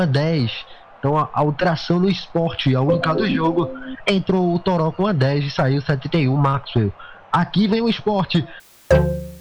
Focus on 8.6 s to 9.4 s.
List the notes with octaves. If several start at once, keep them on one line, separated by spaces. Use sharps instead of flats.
D2 D3 F3 C5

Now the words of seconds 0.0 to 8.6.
a 10. Então a alteração no esporte, a única do jogo, entrou o Toró com a 10 e saiu 71 Maxwell. Aqui vem o esporte